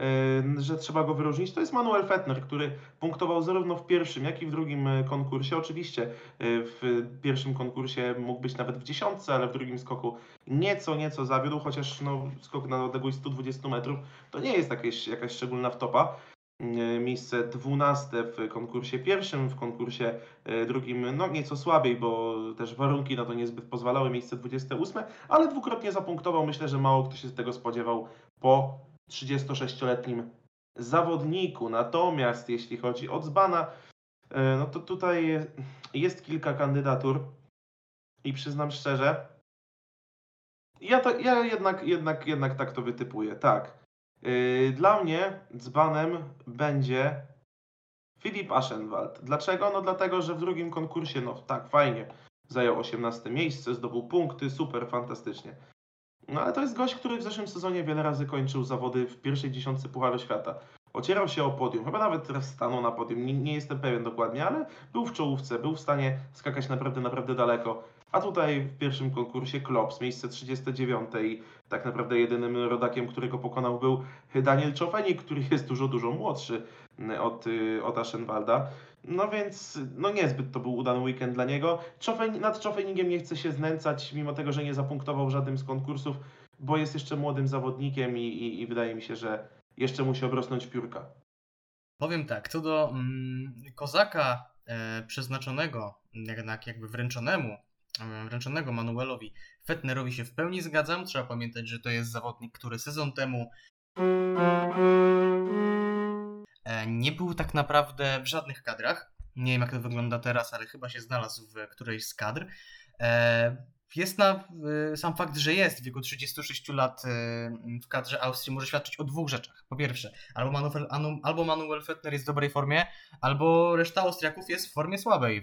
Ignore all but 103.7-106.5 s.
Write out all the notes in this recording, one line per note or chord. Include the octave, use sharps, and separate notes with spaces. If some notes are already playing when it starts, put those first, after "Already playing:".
F#3
F3
F#3
G#3